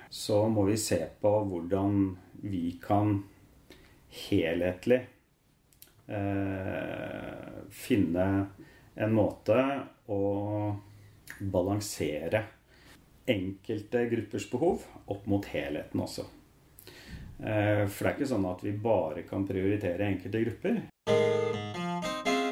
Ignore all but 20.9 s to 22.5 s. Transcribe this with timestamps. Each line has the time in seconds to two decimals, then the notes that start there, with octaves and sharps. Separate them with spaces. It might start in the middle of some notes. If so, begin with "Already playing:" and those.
21.07 A2 D#3 G#3
21.53 G#2
21.74 F3
22.02 C4 D#4
22.25 G#3 C4 C#4 F4 E5